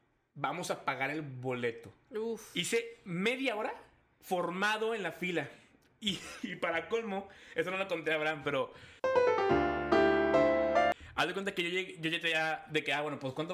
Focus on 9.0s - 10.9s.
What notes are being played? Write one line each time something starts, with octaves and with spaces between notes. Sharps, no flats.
C5
B4
A4
G4
D2 D4 F4
A3 E4 G4
D3 C5 E5
D5 F5